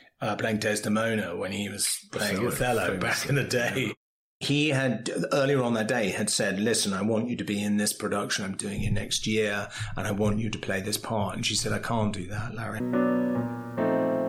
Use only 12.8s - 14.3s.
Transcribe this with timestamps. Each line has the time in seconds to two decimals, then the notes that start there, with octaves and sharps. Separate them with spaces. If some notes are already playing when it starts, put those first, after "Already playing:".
Already playing: B2 F#3 B3
12.93 F#3 B3 D4
13.35 A#2
13.77 F3 A3 C4 D#4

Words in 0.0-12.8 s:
uh, playing Desdemona when he was playing Othello, Othello, back in the day. He had earlier on that day had said, "Listen, I want you to be in this production. I'm doing it next year, and I want you to play this part." And she said, "I can't do that, Larry.